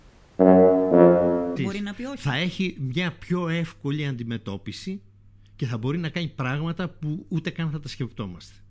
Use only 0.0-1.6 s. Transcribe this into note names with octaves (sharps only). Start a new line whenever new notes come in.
F#2
F2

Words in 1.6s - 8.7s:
Θα μπορεί να πει όχι. Θα έχει μια πιο εύκολη αντιμετώπιση και θα μπορεί να κάνει πράγματα που ούτε καν θα τα σκεφτόμαστε.